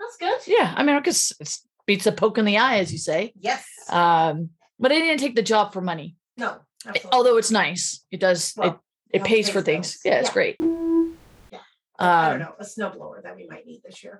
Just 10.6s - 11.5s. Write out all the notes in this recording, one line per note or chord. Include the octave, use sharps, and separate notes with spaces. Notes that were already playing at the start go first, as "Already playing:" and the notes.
Already playing: E4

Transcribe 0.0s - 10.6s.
That's good. Yeah. I mean, I guess it beats a poke in the eye, as you say. Yes. Um, but I didn't take the job for money, no. Absolutely. although it's nice. It does, Well, it, it pays pay for things. bills. Yeah, it's Yeah, great.